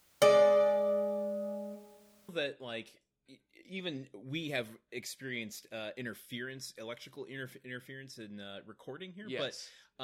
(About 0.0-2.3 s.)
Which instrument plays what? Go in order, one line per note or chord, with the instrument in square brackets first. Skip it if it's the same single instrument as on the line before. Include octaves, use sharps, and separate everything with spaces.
[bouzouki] G#3 D5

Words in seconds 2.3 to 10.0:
that like even we have experienced uh, interference, electrical interf- interference in uh, recording here, yes, but